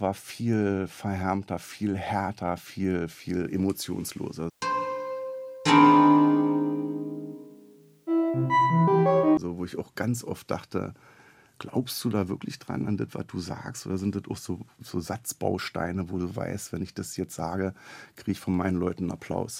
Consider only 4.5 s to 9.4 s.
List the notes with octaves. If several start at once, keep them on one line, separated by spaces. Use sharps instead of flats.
C5
D#3 G#3 B3 C4 D4 D#4
E4
C3
B5
E3
G4
C#5
D#4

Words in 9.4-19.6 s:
So, wo ich auch ganz oft dachte, glaubst du da wirklich dran an das, was du sagst? Oder sind das auch so, so Satzbausteine, wo du weißt, wenn ich das jetzt sage, kriege ich von meinen Leuten einen Applaus?